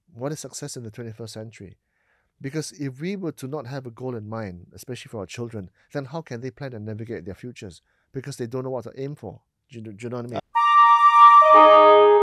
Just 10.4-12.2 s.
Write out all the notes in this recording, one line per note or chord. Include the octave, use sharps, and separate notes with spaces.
A#5 D6
D#5
D#4 G#4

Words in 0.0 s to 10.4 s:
What is success in the 21st century? Because if we were to not have a goal in mind, especially for our children, then how can they plan and navigate their futures? Because they don't know what to aim for. Do you, do you know what I mean?